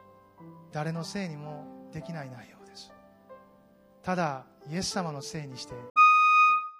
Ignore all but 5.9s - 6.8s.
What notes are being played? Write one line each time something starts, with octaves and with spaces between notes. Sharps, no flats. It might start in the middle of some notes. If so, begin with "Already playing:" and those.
D#6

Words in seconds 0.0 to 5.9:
誰のせいにもできない内容です。ただイエス様のせいにして